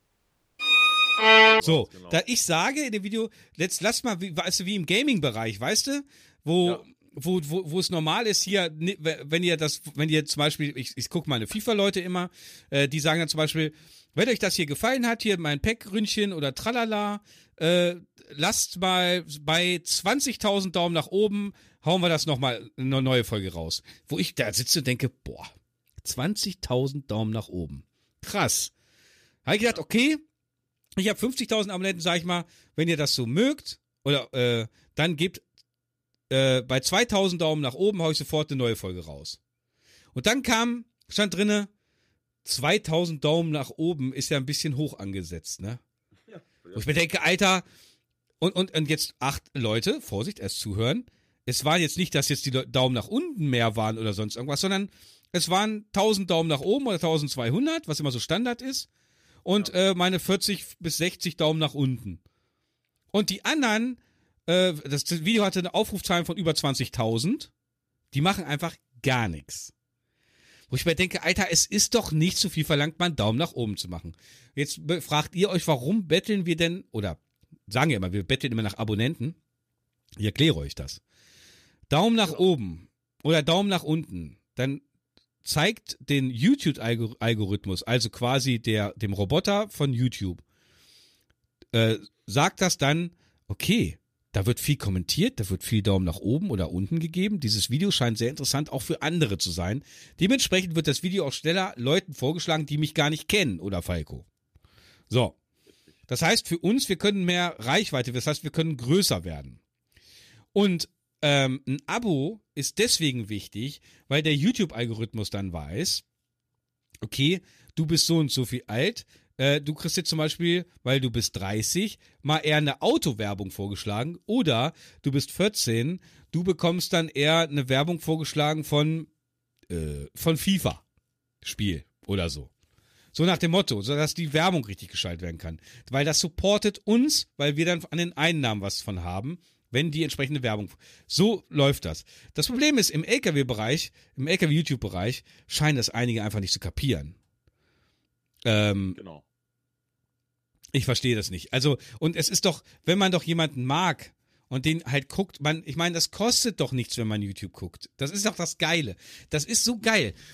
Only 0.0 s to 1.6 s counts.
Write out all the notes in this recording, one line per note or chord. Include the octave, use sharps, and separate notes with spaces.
D#6
A3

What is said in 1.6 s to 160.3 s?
So, genau. da ich sage in dem Video, let's lass mal, wie, weißt du, wie im Gaming-Bereich, weißt du, wo, Ja. Wo, wo, wo es normal ist hier, wenn ihr das, wenn ihr zum Beispiel, ich, ich gucke meine FIFA-Leute immer, äh, die sagen dann zum Beispiel, wenn euch das hier gefallen hat, hier mein Pack-Ründchen oder Tralala, äh, lasst mal bei 20.000 Daumen nach oben, hauen wir das nochmal eine neue Folge raus. Wo ich da sitze und denke, boah, 20.000 Daumen nach oben. Krass. Habe ich gedacht, okay, ich habe 50.000 Abonnenten, sag ich mal, wenn ihr das so mögt, oder äh, dann gebt äh, bei 2.000 Daumen nach oben, hau ich sofort eine neue Folge raus. Und dann kam, stand drinne, 2.000 Daumen nach oben ist ja ein bisschen hoch angesetzt, ne? Wo ich mir denke, Alter, und, und, und jetzt acht Leute, Vorsicht, erst zuhören. Es war jetzt nicht, dass jetzt die Daumen nach unten mehr waren oder sonst irgendwas, sondern es waren 1000 Daumen nach oben oder 1200, was immer so Standard ist. Und äh, meine 40 bis 60 Daumen nach unten. Und die anderen, äh, das Video hatte eine Aufrufzahlen von über 20.000. Die machen einfach gar nichts. Wo ich mir denke, Alter, es ist doch nicht zu viel verlangt, mal einen Daumen nach oben zu machen. Jetzt fragt ihr euch, warum betteln wir denn, oder sagen ja immer, wir betteln immer nach Abonnenten. Ich erkläre euch das. Daumen nach oben oder Daumen nach unten, dann zeigt den YouTube-Algorithmus, also quasi der, dem Roboter von YouTube, äh, sagt das dann, okay, da wird viel kommentiert, da wird viel Daumen nach oben oder unten gegeben. Dieses Video scheint sehr interessant auch für andere zu sein. Dementsprechend wird das Video auch schneller Leuten vorgeschlagen, die mich gar nicht kennen oder Falco. So. Das heißt für uns, wir können mehr Reichweite, das heißt, wir können größer werden. Und ähm, ein Abo ist deswegen wichtig, weil der YouTube-Algorithmus dann weiß, okay, du bist so und so viel alt, äh, du kriegst jetzt zum Beispiel, weil du bist 30, mal eher eine Autowerbung vorgeschlagen oder du bist 14, du bekommst dann eher eine Werbung vorgeschlagen von, äh, von FIFA Spiel oder so. So nach dem Motto, so dass die Werbung richtig geschaltet werden kann. Weil das supportet uns, weil wir dann an den Einnahmen was von haben, wenn die entsprechende Werbung. So läuft das. Das Problem ist, im LKW-Bereich, im LKW-YouTube-Bereich, scheinen das einige einfach nicht zu kapieren. Ähm, Genau. Ich verstehe das nicht. Also, und es ist doch, wenn man doch jemanden mag und den halt guckt, man, ich meine, das kostet doch nichts, wenn man YouTube guckt. Das ist doch das Geile. Das ist so geil.